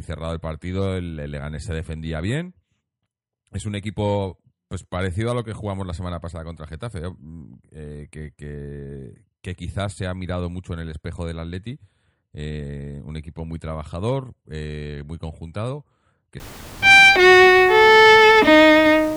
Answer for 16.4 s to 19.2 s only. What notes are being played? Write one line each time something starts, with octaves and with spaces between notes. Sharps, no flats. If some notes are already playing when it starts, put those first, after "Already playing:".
G5
F#4
A4
D#4